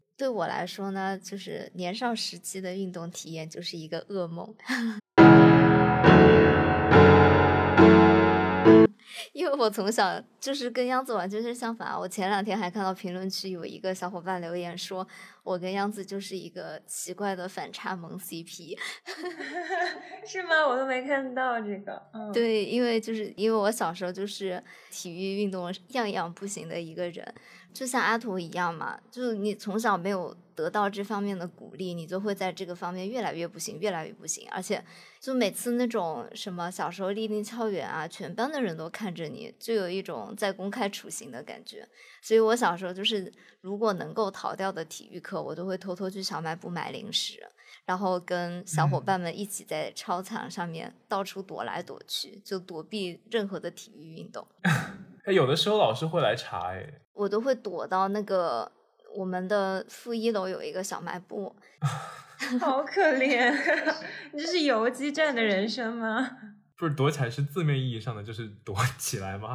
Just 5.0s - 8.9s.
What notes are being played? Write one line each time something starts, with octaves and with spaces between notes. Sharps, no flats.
E1 E2 C#3 E3 G#3
F#1 E2 D3 F#3 A3
F#1 F#2 D3
F#2 E3 A3
A2 E3 A3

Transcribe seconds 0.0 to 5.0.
对我来说呢，就是年少时期的运动体验就是一个噩梦，